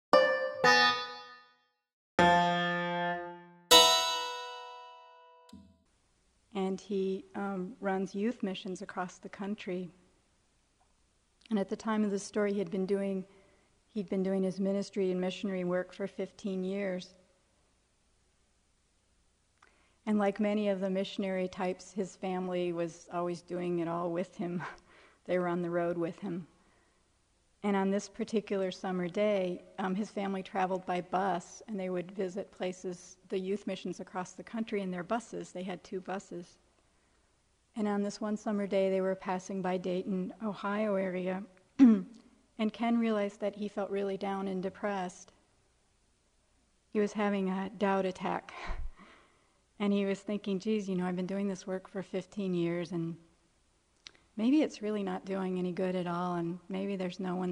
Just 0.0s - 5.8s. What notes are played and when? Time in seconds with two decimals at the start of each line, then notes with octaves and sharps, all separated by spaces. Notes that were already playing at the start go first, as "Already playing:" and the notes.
0.13 C5 D5
0.64 B3 G#5 A6 A#6
2.19 F3
3.71 B4 E5 F#5 A#5